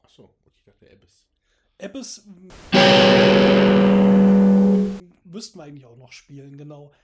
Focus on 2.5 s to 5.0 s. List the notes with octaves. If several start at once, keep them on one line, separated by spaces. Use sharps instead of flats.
G3 F#4 G#4 B4 C#5 G5